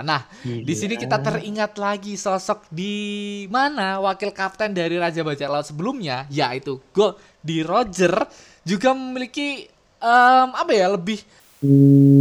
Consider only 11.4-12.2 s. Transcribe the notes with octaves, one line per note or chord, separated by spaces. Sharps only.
C#3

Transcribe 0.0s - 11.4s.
Nah, Gila. di sini kita teringat lagi sosok di mana wakil kapten dari Raja Bajak Laut sebelumnya, yaitu Go di Roger juga memiliki em, apa ya lebih